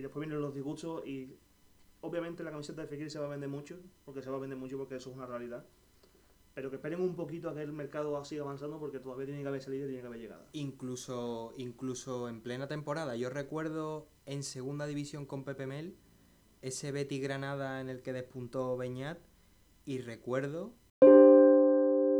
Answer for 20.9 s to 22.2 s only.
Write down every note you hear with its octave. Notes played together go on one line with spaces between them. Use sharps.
D4 G4 C5